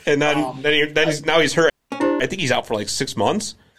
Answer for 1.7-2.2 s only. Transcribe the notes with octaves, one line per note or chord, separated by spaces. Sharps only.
C#4
D4 E4 G4 C5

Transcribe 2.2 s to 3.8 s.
I think he's out for like six months.